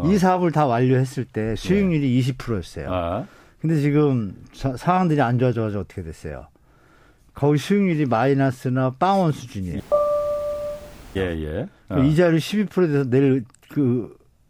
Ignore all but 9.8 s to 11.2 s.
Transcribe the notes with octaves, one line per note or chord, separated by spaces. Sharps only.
D5